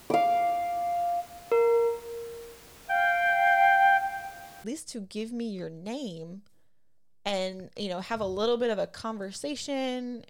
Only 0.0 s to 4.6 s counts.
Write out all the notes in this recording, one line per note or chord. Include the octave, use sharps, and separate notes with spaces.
F5 D6
A#4
F5 G5